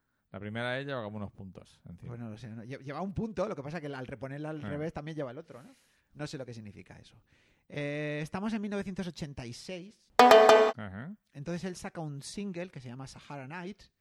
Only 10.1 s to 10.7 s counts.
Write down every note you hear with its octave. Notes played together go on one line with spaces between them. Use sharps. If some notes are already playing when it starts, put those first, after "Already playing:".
B3
A3
A3